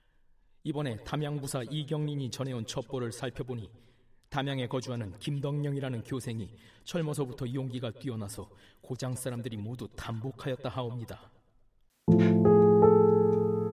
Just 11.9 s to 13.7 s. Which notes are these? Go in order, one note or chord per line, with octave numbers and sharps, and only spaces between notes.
A2 F3 A3
G#4
A4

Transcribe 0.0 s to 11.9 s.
이번에 담양부사 이경린이 전해온 첩보를 살펴보니 담양에 거주하는 김덕령이라는 교생이 젊어서부터 용기가 뛰어나서 고장 사람들이 모두 담복하였다 하옵니다.